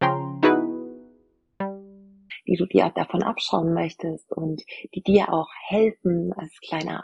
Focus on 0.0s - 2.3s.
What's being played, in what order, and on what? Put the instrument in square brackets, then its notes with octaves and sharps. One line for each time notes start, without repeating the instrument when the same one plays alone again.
[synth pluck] C#3 F3 C#4 G5 A#5 C6
B3 D#4 E4 F#4 G#4 B4
G3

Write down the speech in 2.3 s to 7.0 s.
die du dir davon abschauen möchtest und die dir auch helfen als kleiner